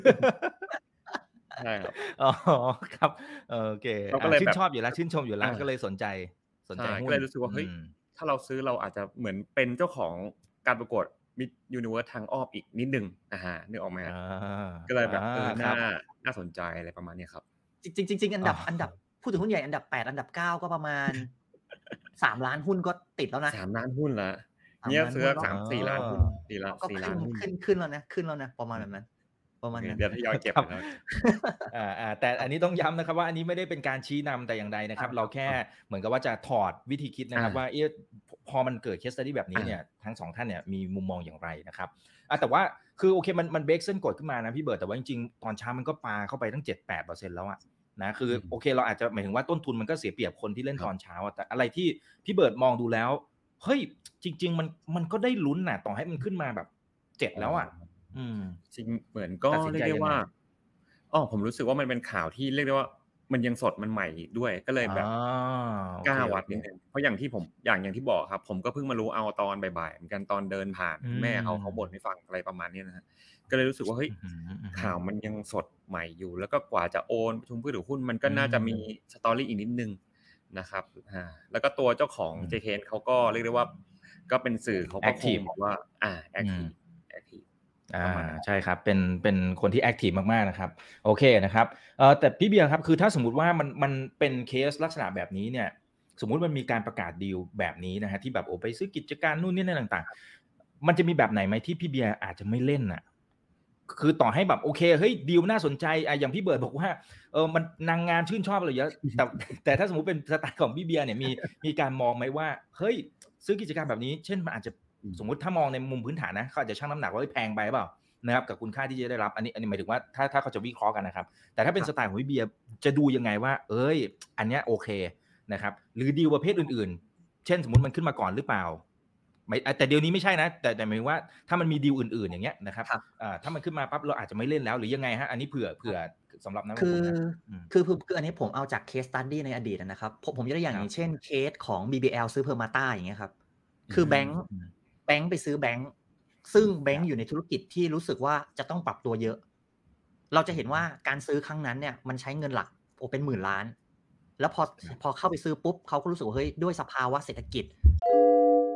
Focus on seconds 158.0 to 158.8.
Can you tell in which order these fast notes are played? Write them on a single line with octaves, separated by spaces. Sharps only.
F5 B4 G#4 D4